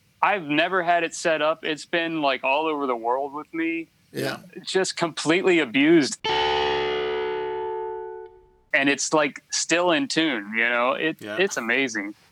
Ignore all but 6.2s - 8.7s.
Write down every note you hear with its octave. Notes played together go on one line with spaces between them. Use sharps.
F#4 A4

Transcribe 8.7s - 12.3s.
And it's like still in tune, you know? It, Yeah. It's amazing.